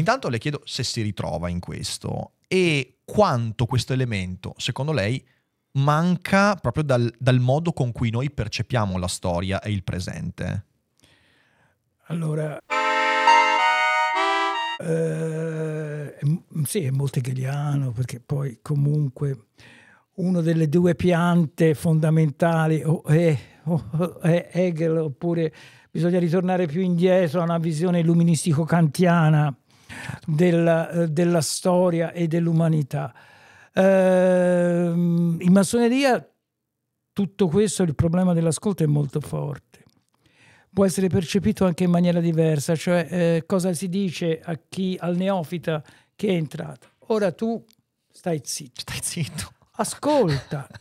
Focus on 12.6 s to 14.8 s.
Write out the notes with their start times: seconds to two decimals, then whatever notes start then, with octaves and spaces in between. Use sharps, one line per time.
12.72 C4 D#4 A4 D7
13.27 A#5 C7
13.58 D#5 F#5
14.16 E4 G4
14.54 A#5